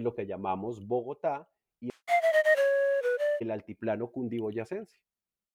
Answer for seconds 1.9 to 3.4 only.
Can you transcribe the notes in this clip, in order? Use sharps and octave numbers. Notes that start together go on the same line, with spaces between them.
F5
E5
D#5
D#5
C#5
B4
D5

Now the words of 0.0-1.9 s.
lo que llamamos Bogotá y